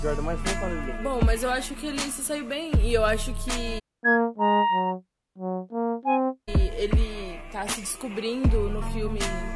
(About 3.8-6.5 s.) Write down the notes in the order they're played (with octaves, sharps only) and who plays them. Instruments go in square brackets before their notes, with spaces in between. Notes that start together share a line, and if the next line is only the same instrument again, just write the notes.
[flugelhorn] A#3 [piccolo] G#6
[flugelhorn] G#3 [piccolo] A#5
[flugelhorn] F#3
F#3
A#3
[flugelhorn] C4 [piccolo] G#5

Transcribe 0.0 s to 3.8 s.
Jordan, mas não falei dele. Bom, mas eu acho que ele se saiu bem e eu acho que